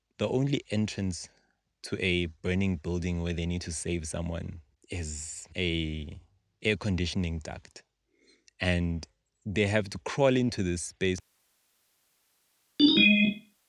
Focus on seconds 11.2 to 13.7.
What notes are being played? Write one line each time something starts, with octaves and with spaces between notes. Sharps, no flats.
D4
D#4
G#3